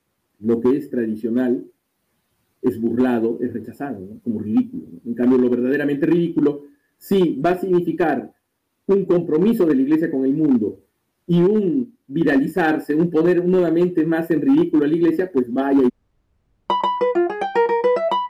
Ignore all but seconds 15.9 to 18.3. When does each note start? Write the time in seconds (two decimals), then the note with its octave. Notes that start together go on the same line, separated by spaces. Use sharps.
16.70 B5
16.83 B5
17.01 B4
17.15 F4
17.30 G#4
17.41 G5
17.55 A#4
17.69 A#4
17.84 B4
17.96 E5
18.11 B5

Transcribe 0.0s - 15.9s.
lo que es tradicional es burlado, es rechazado, como ridículo. En cambio, lo verdaderamente ridículo sí va a significar un compromiso de la iglesia con el mundo y un viralizarse, un poner nuevamente más en ridículo a la iglesia, pues vaya y